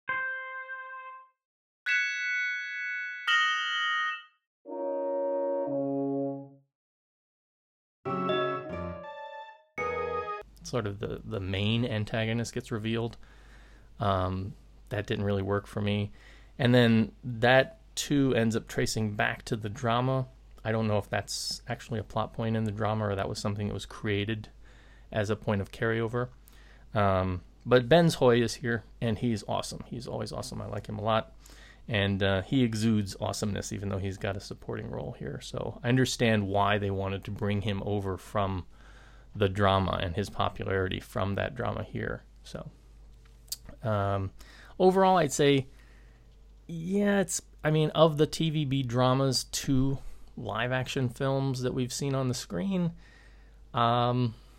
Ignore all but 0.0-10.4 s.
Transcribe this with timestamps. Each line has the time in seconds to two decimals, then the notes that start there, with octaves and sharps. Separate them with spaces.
0.09 C5
1.86 F#6 G#6 B6 C#7 E7
3.27 D#6 F6 A#6 E7 F#7 G7
4.68 C#4 D#4 F4 A#4 C#5
5.67 C#3 C#4
8.05 C#3 F#3 C4 G4 E5
8.29 D#4 F#4 D#5
8.69 F2 C#5 D5
9.04 A5
9.78 E2 G#4 A#4 D#5 C#7